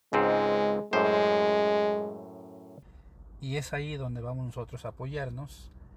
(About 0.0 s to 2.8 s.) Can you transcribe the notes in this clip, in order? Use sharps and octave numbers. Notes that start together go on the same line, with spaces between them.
C#2 G#2 G#3 C4
F#2 A2 G#3 C5